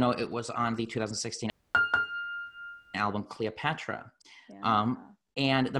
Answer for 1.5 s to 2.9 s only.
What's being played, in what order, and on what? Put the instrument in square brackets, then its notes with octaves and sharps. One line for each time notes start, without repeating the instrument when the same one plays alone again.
[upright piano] F6
F6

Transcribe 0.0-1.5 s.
know it was on the 2016